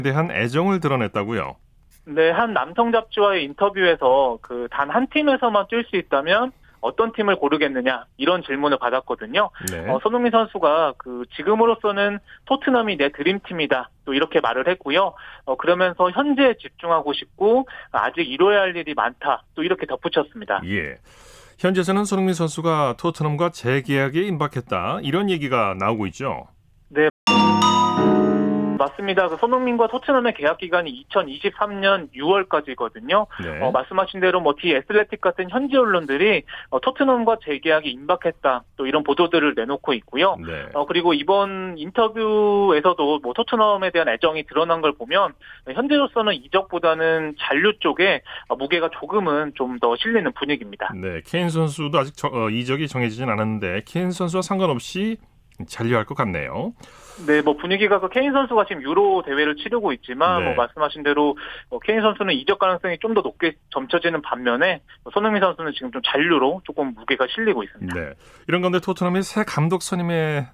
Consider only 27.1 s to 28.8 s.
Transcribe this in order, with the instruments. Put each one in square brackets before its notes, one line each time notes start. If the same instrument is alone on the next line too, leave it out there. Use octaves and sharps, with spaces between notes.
[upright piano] G#2 F3 B3 [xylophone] A#5 D6
[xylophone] B5 D#6
[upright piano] D3 G#3 D#4 F#4